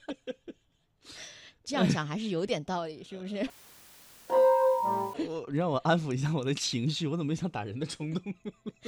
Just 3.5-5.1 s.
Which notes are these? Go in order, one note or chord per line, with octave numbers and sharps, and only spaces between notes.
C5 A#5 B5
A2 G3